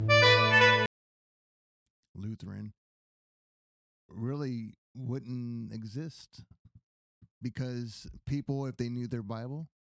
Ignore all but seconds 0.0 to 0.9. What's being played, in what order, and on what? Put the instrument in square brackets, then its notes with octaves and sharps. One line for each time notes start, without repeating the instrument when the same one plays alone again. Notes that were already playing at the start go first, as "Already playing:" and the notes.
Already playing: [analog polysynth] A2
[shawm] D5
[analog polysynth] A3 [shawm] B4
[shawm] A4
[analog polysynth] A2 [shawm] B4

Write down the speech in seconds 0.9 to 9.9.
Lutheran, really wouldn't exist because people, if they knew their Bible,